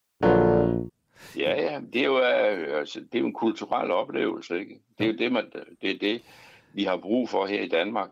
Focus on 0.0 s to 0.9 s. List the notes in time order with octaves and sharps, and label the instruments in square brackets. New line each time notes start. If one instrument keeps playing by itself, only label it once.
[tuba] A#1 [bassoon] D3 [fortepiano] F#3 F4 B4